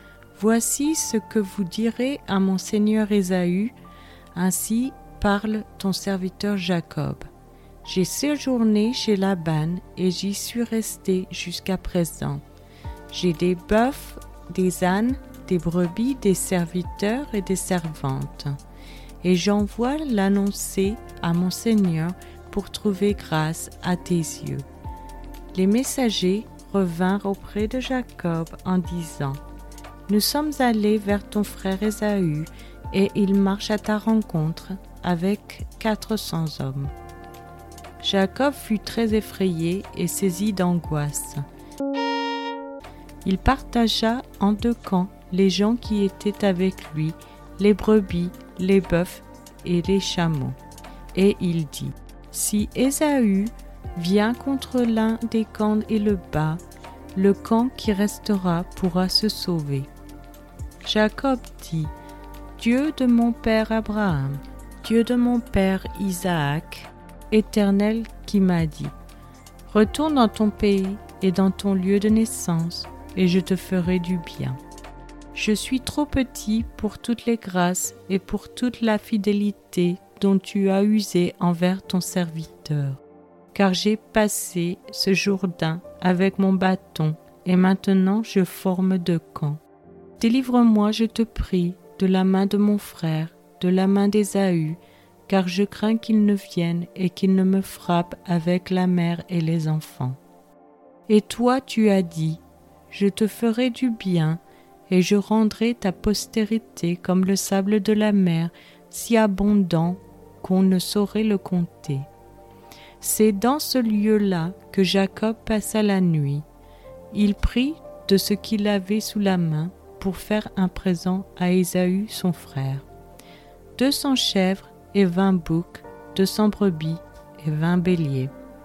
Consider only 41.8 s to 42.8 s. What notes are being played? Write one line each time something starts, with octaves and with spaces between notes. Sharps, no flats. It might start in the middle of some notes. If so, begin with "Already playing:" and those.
Already playing: C#4
A#4